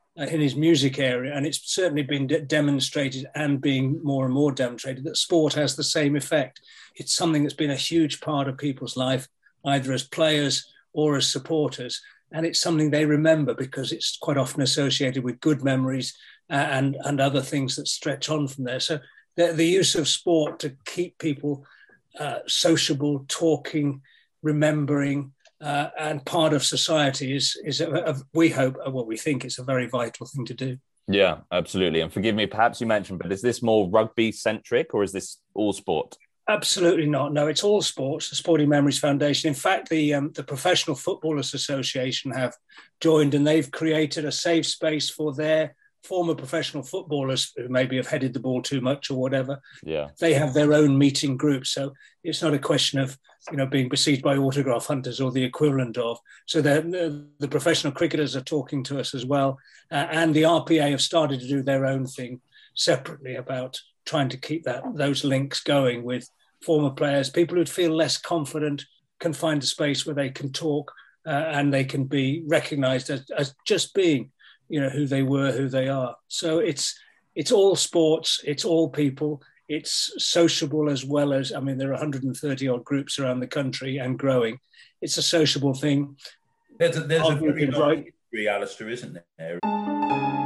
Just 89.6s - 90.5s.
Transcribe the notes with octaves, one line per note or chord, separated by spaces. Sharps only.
G#3 A5
D4
A5
C#3 G#5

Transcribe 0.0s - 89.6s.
uh, in his music area. And it's certainly been de- demonstrated and being more and more demonstrated that sport has the same effect. It's something that's been a huge part of people's life, either as players or as supporters. And it's something they remember because it's quite often associated with good memories uh, and and other things that stretch on from there. So the, the use of sport to keep people uh, sociable, talking, remembering, uh, and part of society is is a, a, we hope what we think is a very vital thing to do. Yeah, absolutely. And forgive me, perhaps you mentioned, but is this more rugby centric or is this all sport? Absolutely not. No, it's all sports. The Sporting Memories Foundation. In fact, the um, the Professional Footballers Association have joined, and they've created a safe space for their former professional footballers who maybe have headed the ball too much or whatever. Yeah. They have their own meeting group. So it's not a question of, you know, being besieged by autograph hunters or the equivalent of. So the, the professional cricketers are talking to us as well. Uh, and the RPA have started to do their own thing separately about trying to keep that those links going with former players, people who feel less confident can find a space where they can talk uh, and they can be recognized as, as just being you know who they were, who they are. So it's it's all sports, it's all people, it's sociable as well as I mean there are 130 odd groups around the country and growing. It's a sociable thing. There's a, there's a very long history, Alastair, isn't there,